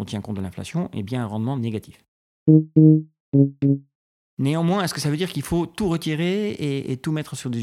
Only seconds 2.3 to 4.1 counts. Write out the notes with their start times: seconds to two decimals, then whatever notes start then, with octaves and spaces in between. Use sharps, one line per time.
2.48 D#3
2.76 D#3
3.34 C#3
3.62 C#3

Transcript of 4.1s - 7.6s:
Néanmoins, est-ce que ça veut dire qu'il faut tout retirer et, tout mettre sur des